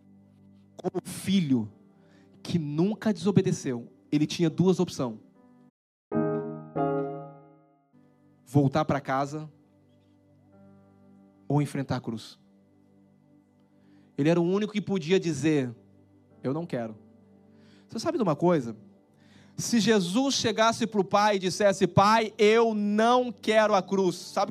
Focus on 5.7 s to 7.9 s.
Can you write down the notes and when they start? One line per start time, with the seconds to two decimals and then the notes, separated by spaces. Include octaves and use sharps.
6.12 D#3 A#3 D#4 G#4
6.75 D#3 C#4 G#4 F5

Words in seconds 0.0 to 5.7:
como filho que nunca desobedeceu, ele tinha duas opções: